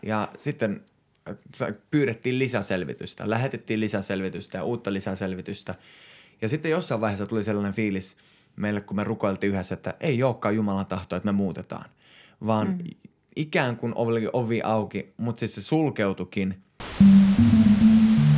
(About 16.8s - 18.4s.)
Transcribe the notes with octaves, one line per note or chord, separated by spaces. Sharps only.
G3
G#2 A#3
A3
G#3
A3
D3